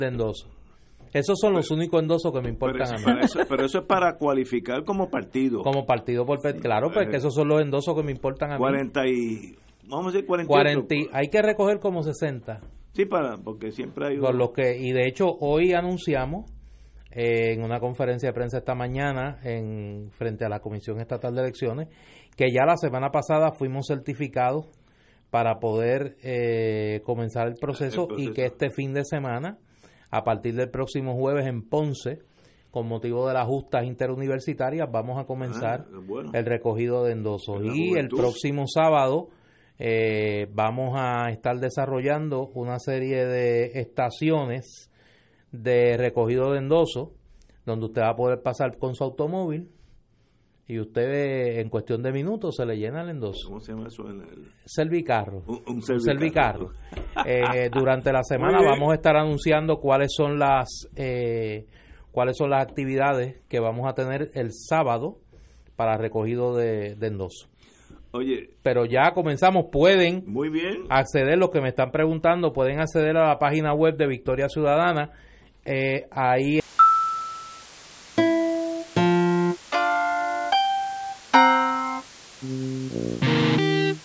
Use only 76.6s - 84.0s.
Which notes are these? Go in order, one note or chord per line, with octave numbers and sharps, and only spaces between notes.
E6
E4
F3
D4 F4
G5
C4 F#5 A#5
C3
A#1
C3 D#3 A#3
G4